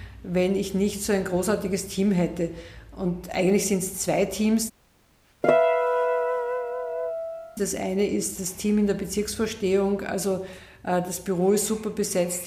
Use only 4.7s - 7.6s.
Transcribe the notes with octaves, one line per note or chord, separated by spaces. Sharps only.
B4 E5 F5